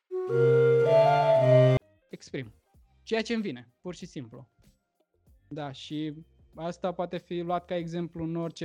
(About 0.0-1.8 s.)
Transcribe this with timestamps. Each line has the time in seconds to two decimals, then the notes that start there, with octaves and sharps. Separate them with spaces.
0.11 F#4
0.30 C3 A#4
0.85 D3 E5
1.04 F5
1.22 E5
1.40 C3 D#5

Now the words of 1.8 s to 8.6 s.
exprim. Ceea ce îmi vine, pur și simplu. Da, și asta poate fi luat ca exemplu în orice